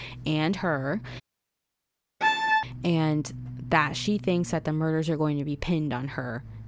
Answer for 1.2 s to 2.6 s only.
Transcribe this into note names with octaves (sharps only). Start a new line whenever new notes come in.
A5